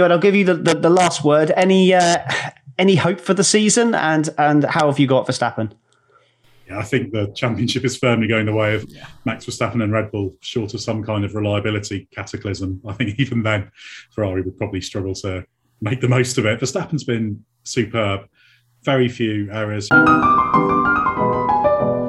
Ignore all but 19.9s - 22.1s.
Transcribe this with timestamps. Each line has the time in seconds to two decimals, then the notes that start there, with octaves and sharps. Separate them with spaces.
19.91 C3 D#3 B3 F6
20.07 D#6
20.23 D6
20.38 C6
20.54 D3 G3 B3 C6
20.69 D6
20.85 F6
20.96 D#6
21.06 C6
21.17 B2 G#3 B3 B5
21.33 B5
21.49 G#5
21.64 D5
21.80 B2 G#3 B3 D5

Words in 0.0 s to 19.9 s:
And I'll give you the, the, the last word. Any uh, any hope for the season, and and how have you got Verstappen? Yeah, I think the championship is firmly going the way of yeah. Max Verstappen and Red Bull, short of some kind of reliability cataclysm. I think even then, Ferrari would probably struggle to make the most of it. Verstappen's been superb. Very few errors.